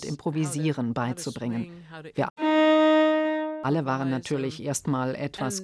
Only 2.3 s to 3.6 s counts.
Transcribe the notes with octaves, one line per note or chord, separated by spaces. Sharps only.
D#4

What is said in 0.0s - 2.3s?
Improvisieren beizubringen. Wir